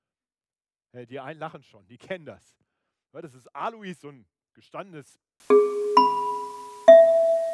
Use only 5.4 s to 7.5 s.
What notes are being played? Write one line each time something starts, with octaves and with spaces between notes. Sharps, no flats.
G#4
B5
E5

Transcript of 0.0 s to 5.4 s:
Die einen lachen schon, die kennen das. Das ist Alois, so ein gestandenes